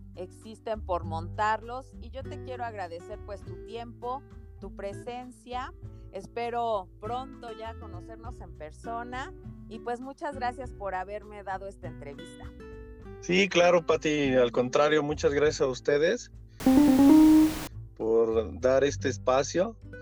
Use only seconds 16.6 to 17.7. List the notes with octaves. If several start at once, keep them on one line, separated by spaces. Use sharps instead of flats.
C4
D4
C4
C#4
D#4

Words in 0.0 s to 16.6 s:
existen por montarlos y yo te quiero agradecer pues tu tiempo, tu presencia. Espero pronto ya conocernos en persona y pues muchas gracias por haberme dado esta entrevista. Sí, claro, Pati, al contrario, muchas gracias a ustedes